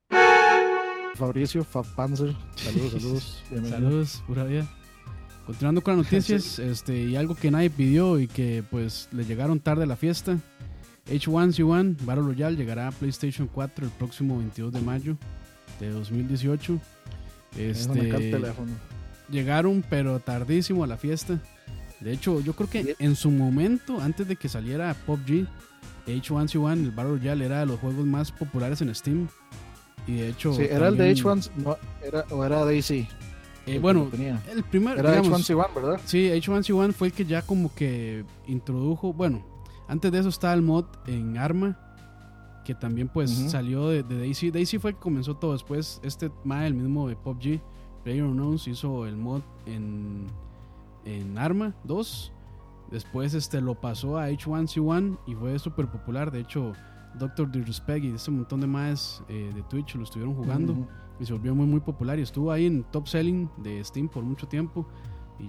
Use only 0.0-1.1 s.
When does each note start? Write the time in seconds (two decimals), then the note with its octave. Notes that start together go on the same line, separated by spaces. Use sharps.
0.13 F#4 A4 A#4 G#5 A5
0.68 F#4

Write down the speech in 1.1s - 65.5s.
Fabricio, Fab Panzer. Saludos, saludos. Saludos, pura vida. Continuando con las noticias, este, y algo que nadie pidió y que pues le llegaron tarde a la fiesta. H1Z1 Battle Royale llegará a PlayStation 4 el próximo 22 de mayo de 2018. Déjame acá el Este, teléfono. llegaron pero tardísimo a la fiesta. De hecho, yo creo que en su momento, antes de que saliera PUBG, H1Z1, el Battle Royale, era de los juegos más populares en Steam. Y de hecho... Sí, era el de también- H1, no, era, o era DC. Eh, bueno, el primer... Era digamos, H1C1, ¿verdad? Sí, H1Z1 fue el que ya como que introdujo, bueno, antes de eso estaba el mod en Arma, que también pues salió de, de Daisy. Daisy fue el que comenzó todo, después este MA, el mismo de PUBG, PlayerUnknown's hizo el mod en, en Arma 2. Después este lo pasó a H1Z1 y fue súper popular. De hecho, Doctor Disrespect y este montón de más eh, de Twitch lo estuvieron jugando y se volvió muy muy popular y estuvo ahí en top selling de Steam por mucho tiempo y